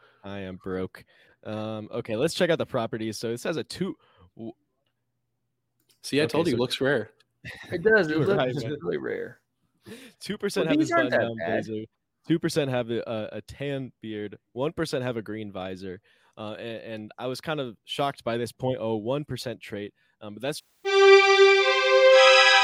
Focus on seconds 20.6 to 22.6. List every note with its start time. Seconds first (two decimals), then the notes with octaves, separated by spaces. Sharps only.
20.84 G4 D6
21.58 C5
22.09 G5 B5 D#6 E6 G#6